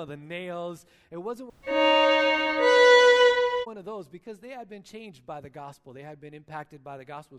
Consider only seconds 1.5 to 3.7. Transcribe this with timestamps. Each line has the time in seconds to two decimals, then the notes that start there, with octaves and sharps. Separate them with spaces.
1.67 D#4 C#5
2.59 B4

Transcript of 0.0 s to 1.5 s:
the nails. It wasn't